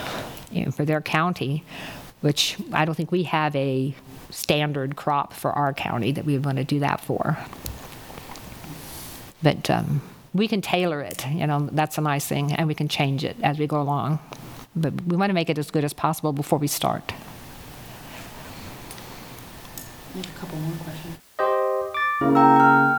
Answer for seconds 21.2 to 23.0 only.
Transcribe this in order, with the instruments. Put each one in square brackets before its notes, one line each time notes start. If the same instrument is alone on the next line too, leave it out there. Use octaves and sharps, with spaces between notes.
[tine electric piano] G4 C5 D#5
D6 A6
[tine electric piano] C#3 A#3 [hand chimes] E4
[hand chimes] G5 A#5 E6
G5 F6